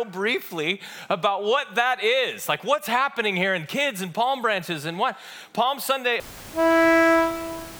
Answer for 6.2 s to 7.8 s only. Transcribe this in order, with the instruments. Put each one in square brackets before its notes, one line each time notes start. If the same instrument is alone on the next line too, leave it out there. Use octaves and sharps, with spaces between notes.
[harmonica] E4